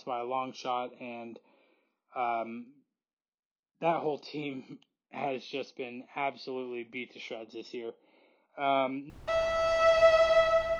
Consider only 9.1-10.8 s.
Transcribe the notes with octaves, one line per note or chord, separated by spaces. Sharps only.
E5